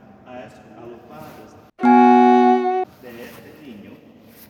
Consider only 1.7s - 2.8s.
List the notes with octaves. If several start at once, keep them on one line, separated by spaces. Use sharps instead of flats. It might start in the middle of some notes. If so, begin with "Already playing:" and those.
B3 F#4 G#5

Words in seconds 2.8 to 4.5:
de este niño